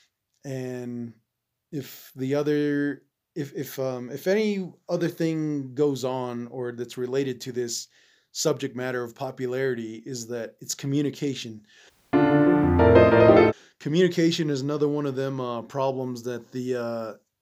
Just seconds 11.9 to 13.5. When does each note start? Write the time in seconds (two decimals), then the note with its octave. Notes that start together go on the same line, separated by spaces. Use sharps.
12.13 D3 D4 F4
12.30 D3
12.46 F3
12.63 F2
12.79 A2 A#4 D5
12.95 F3 C5 D#5
13.12 A2 A#4 D5
13.20 C5 D#5
13.28 F3 D#4 G4
13.36 F4 A4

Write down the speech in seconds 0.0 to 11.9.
And if the other, if if um, if any other thing goes on or that's related to this subject matter of popularity, is that it's communication.